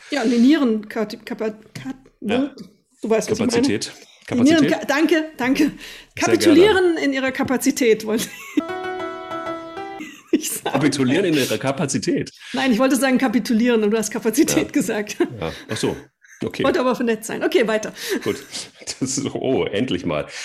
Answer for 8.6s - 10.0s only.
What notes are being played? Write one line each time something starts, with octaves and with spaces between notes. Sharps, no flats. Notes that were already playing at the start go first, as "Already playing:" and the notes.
Already playing: E4
F#4
F#4
E4
E4
E4
G4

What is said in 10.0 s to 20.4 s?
ich sagen. Kapitulieren in ihrer Kapazität. Nein, ich wollte sagen kapitulieren und du hast Kapazität ja. gesagt. Ja. Ach so, Okay. Wollte aber vernetzt sein. Okay, weiter. Gut. Ist, oh, endlich mal.